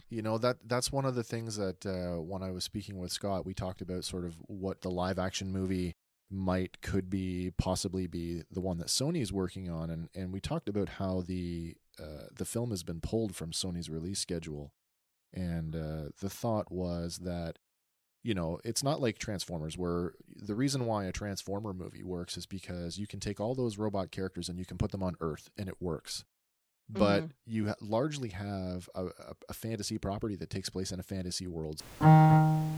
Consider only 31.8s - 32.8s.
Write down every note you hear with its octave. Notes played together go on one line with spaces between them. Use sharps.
D#3